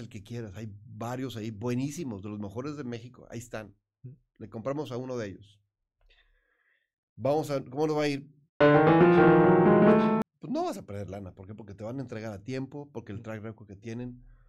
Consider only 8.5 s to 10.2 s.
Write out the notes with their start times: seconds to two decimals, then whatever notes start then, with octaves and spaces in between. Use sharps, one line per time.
8.61 D3
8.74 D#3
8.87 E3
9.01 F3
9.18 D#3
9.22 E3
9.44 F#3
9.65 G#3
9.82 G#3
9.87 A3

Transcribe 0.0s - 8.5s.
El que quieras. Hay varios ahí, buenísimos, de los mejores de México. Ahí están. Mm. Le compramos a uno de ellos. Vamos a, ¿cómo nos va a ir?